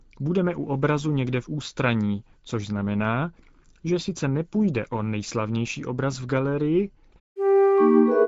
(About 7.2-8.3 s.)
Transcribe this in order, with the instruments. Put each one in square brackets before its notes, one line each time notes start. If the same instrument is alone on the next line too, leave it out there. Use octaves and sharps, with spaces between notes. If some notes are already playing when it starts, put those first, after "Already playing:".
[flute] G4
[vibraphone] A#3 D#4 C#6
[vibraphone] G#4 A#4 E5 [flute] B4